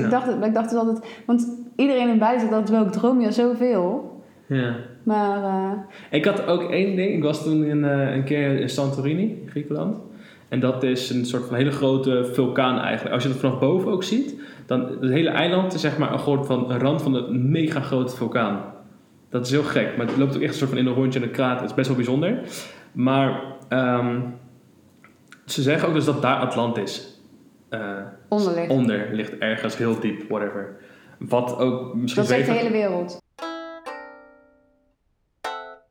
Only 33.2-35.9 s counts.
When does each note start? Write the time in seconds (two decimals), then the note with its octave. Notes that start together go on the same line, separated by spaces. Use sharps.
33.39 C#4 E4
33.86 C4 D4 A#4
35.44 C4 A4 E5 F#5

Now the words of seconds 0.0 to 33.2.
ik, dacht, ik dacht dus altijd... Want iedereen in zegt altijd wel, ik droom je zoveel. Ja. Maar eh, Ik had ook één ding. Ik was toen in, eh, een keer in Santorini, in Griekenland. En dat is een soort van hele grote vulkaan eigenlijk. Als je het vanaf boven ook ziet, dan het hele eiland is zeg maar een soort van een rand van een mega grote vulkaan. Dat is heel gek, maar het loopt ook echt een soort van in een rondje in een krater. Het is best wel bijzonder. Maar ehm, ze zeggen ook dus dat daar Atlantis eh, onder ligt. onder ligt, ergens heel diep, whatever. Wat ook misschien Dat zegt de hele wereld.